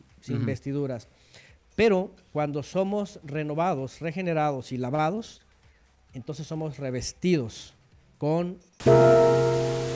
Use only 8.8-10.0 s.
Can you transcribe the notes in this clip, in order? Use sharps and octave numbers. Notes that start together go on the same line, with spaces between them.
C3 F4 G#4 A#4 E5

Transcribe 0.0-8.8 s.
Sin vestiduras. Pero cuando somos renovados, regenerados y lavados, entonces somos revestidos con